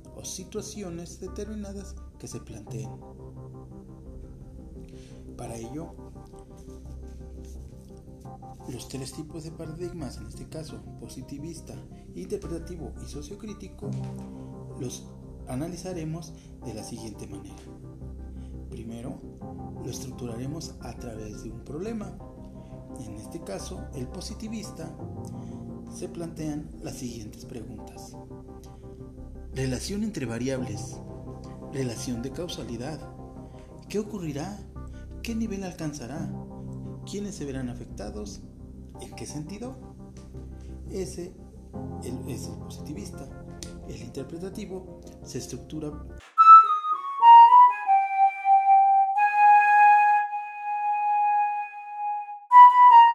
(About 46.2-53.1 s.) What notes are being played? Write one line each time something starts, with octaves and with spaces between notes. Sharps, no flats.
E6
D#6
C#6
A#5
B5
G#5
G5
G#5
G#5
B5
B5
A#5